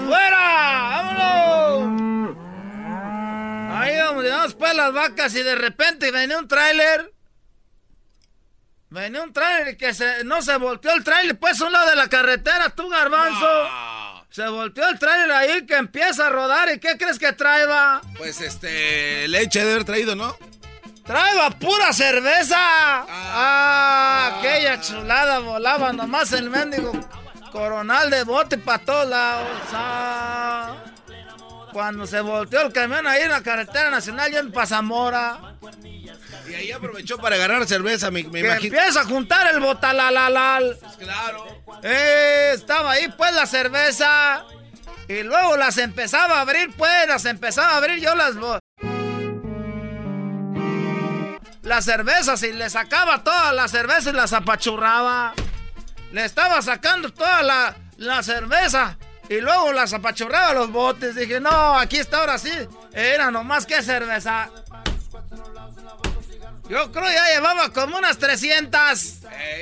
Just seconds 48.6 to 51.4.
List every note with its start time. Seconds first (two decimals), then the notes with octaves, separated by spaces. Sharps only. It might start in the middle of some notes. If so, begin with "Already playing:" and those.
48.83 A2 F#3 B3 G#4
49.43 G#1 G#3 A3
50.05 D3 G3
50.56 D#3 F3 A3 D#4 G4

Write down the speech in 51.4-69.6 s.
las cervezas y le sacaba todas las cervezas y las apachurraba. Le estaba sacando toda la, la cerveza y luego las apachurraba los botes. Dije, no, aquí está ahora sí. Era nomás que cerveza. Yo creo ya llevaba como unas 300.